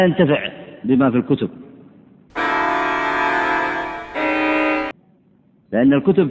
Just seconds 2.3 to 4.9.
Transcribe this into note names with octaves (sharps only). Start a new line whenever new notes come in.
B2 D3 F3 A#3 E4
D3 G3 G#3 B3 C#4 D#4